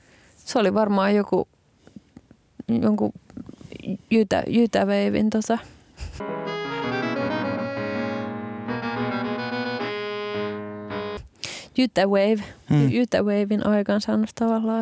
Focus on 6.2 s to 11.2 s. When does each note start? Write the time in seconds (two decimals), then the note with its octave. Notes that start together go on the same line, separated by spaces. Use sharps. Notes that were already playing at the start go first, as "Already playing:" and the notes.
Already playing: G3 G#3 C#4
6.28 E3
6.47 E3 G#4
6.65 C#3
6.70 A#4
6.81 B2 G#4
6.92 G4
7.02 A#2 E4
7.16 C#4
7.21 G2
7.30 D#4
7.40 G#2
7.44 C#4
7.57 A#2 C#4
7.77 G#2
7.95 A#2
8.68 B2 A#3
8.82 A#2 A#3
8.96 B2 G#3
9.10 A#2 G3
9.24 A#2 G#3
9.38 B3
9.52 B3
9.65 B3
9.80 C#3 E3 G#3
10.34 G#2
10.90 G2 G#3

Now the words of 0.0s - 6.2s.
se oli varmaan joku jonkun Jytä, Jytäveivin tota,